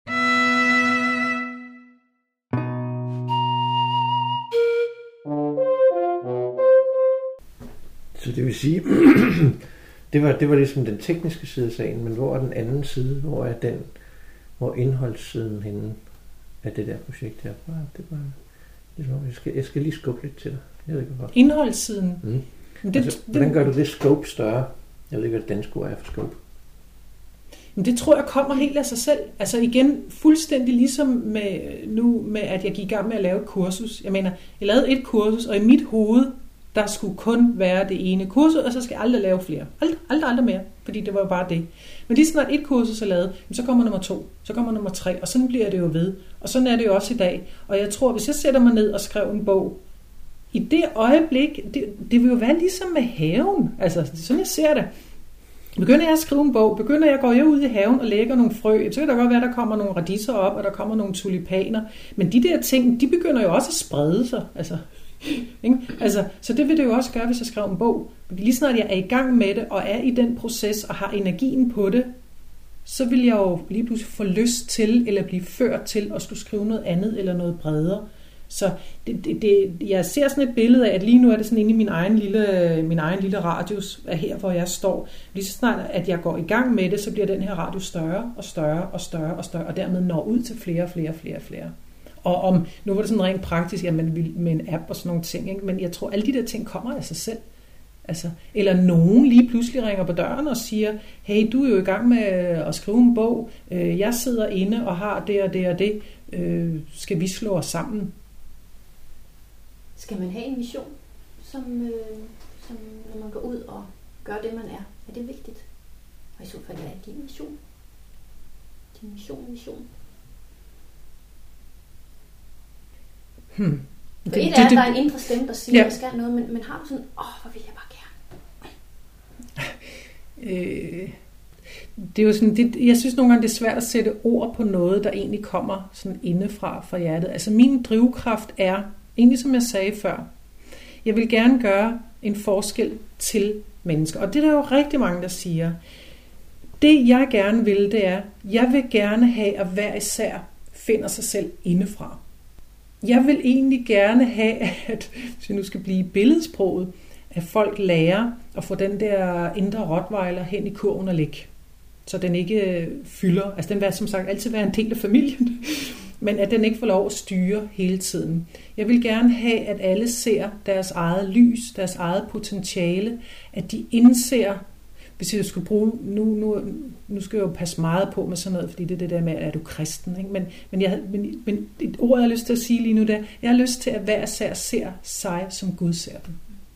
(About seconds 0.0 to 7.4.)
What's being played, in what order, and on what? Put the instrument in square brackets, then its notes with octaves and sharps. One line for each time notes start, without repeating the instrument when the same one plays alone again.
[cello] B3 E5
[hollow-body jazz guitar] B2 D#4
[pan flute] A#5
A#4
[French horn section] D3
C5
F4
B2
C5
C5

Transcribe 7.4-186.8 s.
Så det vil sige, det var, det var ligesom den tekniske side af sagen, men hvor er den anden side? Hvor er den, hvor indholdssiden henne? af det der projekt her. Det var, det var, jeg, skal, jeg skal lige skubbe lidt til dig. Jeg ved ikke hvorfor. Indholdssiden? Mm. Det, altså, hvordan gør du det scope større? Jeg ved ikke, hvad det danske ord er for skub. Men det tror jeg kommer helt af sig selv. Altså igen, fuldstændig ligesom med nu, med at jeg gik i gang med at lave et kursus. Jeg mener, jeg lavede et kursus, og i mit hoved, der skulle kun være det ene kursus, og så skal jeg aldrig lave flere. Aldrig, aldrig, aldrig mere, fordi det var jo bare det. Men lige snart et kursus er lavet, så kommer nummer to, så kommer nummer tre, og sådan bliver det jo ved. Og sådan er det jo også i dag. Og jeg tror, hvis jeg sætter mig ned og skriver en bog, i det øjeblik, det, det vil jo være ligesom med haven. Altså, sådan jeg ser det. Begynder jeg at skrive en bog, begynder jeg, går jeg ud i haven og lægger nogle frø, så kan der godt være, at der kommer nogle radiser op, og der kommer nogle tulipaner. Men de der ting, de begynder jo også at sprede sig. Altså, ikke? Altså, så det vil det jo også gøre, hvis jeg skriver en bog. Lige snart jeg er i gang med det, og er i den proces, og har energien på det, så vil jeg jo lige pludselig få lyst til, eller blive ført til at skulle skrive noget andet, eller noget bredere. Så det, det, det, jeg ser sådan et billede af, at lige nu er det sådan inde i min egen lille, min egen lille radius, af her hvor jeg står. Lige så snart at jeg går i gang med det, så bliver den her radius større og større og større og større, og dermed når ud til flere og flere og flere og flere. Og om, nu var det sådan rent praktisk, at man vil med en app og sådan nogle ting, ikke? men jeg tror, alle de der ting kommer af sig selv. Altså, eller nogen lige pludselig ringer på døren og siger, hey, du er jo i gang med øh, at skrive en bog, øh, jeg sidder inde og har det og det og det, øh, skal vi slå os sammen? Skal man have en mission, som, øh, som når man går ud og gør det, man er? Er det vigtigt? Og i så fald, hvad er din mission? Din mission, mission? Hmm. For det, et er, at der er en indre stemme, der siger, ja. at jeg skal noget, men, men har du sådan, åh, hvor vil jeg bare gerne? Øh, det er jo sådan, det, jeg synes nogle gange, det er svært at sætte ord på noget, der egentlig kommer sådan indefra fra hjertet. Altså min drivkraft er, egentlig som jeg sagde før, jeg vil gerne gøre en forskel til mennesker. Og det er der jo rigtig mange, der siger. Det jeg gerne vil, det er, jeg vil gerne have, at hver især finder sig selv indefra. Jeg vil egentlig gerne have, at hvis vi nu skal blive billedsproget, at folk lærer at få den der indre rottweiler hen i kurven og ligge. Så den ikke fylder. Altså den vil som sagt altid være en del af familien. Men at den ikke får lov at styre hele tiden. Jeg vil gerne have, at alle ser deres eget lys, deres eget potentiale. At de indser, hvis jeg skulle bruge, nu, nu, nu skal jeg jo passe meget på med sådan noget, fordi det er det der med, at er du kristen, ikke? Men, men, jeg, men, men et ord, jeg har lyst til at sige lige nu, der, jeg har lyst til, at hver sær ser sig, som Gud ser dem.